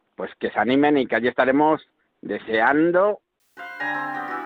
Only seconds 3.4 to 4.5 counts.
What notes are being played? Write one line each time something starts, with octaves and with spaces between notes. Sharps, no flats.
B4 C5 F5
D3 G3 G#5 A#5
C4
B3 G4
E3 F#4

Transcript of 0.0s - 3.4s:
Pues que se animen y que allí estaremos deseando